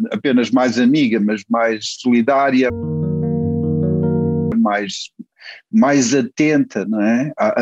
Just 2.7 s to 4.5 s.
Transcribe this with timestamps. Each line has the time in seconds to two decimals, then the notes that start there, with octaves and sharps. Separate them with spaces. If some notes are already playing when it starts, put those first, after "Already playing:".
Already playing: F#2 A#3 A#4
2.83 D#3
3.03 F#3
3.23 A#3
3.43 F#2
3.63 D#3
3.83 F#3
4.03 A#3 A#4
4.23 F#2